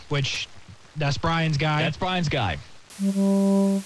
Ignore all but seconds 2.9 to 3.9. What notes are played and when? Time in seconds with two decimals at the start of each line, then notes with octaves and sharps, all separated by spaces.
2.98 G3
3.13 G3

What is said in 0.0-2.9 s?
which that's Brian's guy. That's Brian's guy.